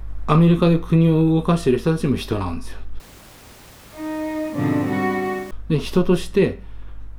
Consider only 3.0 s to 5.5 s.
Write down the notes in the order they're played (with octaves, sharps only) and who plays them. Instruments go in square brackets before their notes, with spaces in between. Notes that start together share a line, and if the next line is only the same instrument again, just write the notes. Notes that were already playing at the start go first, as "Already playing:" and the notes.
[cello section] D#4
G#2 B2 D3 F3 C4 D4
G3 F#4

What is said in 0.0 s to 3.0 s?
アメリカで国を動かしてる人たちも人なんですよ。